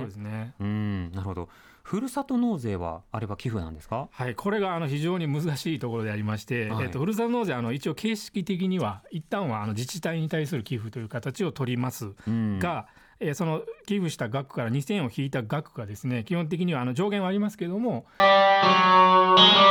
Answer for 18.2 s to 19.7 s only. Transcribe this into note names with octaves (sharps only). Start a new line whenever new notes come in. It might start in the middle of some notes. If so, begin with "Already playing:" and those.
Already playing: G3
F#3
G#3
G3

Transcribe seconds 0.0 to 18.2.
そうですねうん、なるほど。ふるさと納税はあれば寄付なんですか？はい、これがあの非常に難しいところでありまして、はい。えっとふるさと納税あの一応形式的には一旦はあの自治体に対する寄付という形を取りますうん。が、えーその寄付した額から2000円を引いた額がですね基本的にはあの上限はありますけれども